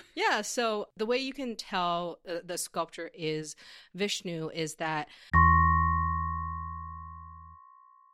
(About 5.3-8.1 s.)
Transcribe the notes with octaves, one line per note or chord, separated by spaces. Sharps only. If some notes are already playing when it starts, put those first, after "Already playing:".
E2 C6 C#6 A#6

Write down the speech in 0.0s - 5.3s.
Yeah. So the way you can tell uh, the sculpture is Vishnu is that